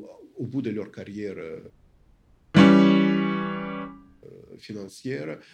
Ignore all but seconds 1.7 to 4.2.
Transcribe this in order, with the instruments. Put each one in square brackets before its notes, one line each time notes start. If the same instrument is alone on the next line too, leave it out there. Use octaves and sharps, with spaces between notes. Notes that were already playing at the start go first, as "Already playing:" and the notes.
[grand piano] E3 G3 C#4